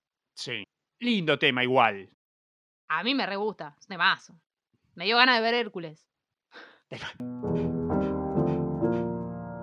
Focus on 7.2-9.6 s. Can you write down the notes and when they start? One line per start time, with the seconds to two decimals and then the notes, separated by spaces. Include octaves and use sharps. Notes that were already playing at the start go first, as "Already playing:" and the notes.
Already playing: B2
7.43 F1 E2 B2 G#3
7.90 D#2 D#3 G3 C4
8.35 D#2 D3 F3 A3 C4
8.81 A#2 F3 A#3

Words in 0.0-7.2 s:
Sí. Lindo tema igual. A mí me re gusta, es de mazo. Me dio ganas de ver Hércules.